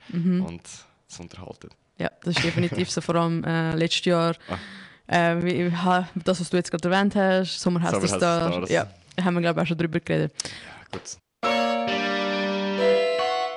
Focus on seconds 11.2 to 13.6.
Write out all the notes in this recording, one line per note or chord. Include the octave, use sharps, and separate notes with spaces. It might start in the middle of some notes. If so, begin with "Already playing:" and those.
A#3 C#5 D5 E6
G3 D4
F4 B4 E5
F#5 C#6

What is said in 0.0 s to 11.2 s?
Und es unterhaltet. Ja, das ist definitiv so. Vor allem äh, letztes Jahr, Ah. äh, das, was du jetzt gerade erwähnt hast, Sommerhaus der Sommerhaus der Stars. Ja, haben wir, glaube ich, auch schon drüber geredet. Ja, gut.